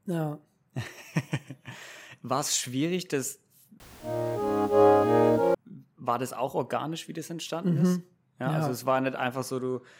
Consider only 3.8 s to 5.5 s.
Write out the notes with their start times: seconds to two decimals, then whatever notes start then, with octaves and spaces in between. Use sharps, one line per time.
4.02 A#2 A#3 D#4
4.35 G#2 G#3 C#4 G#4
4.69 G#2 G#3 C#4 G#4
5.02 A#2 A#3 D#4
5.36 F3 C#4 A#4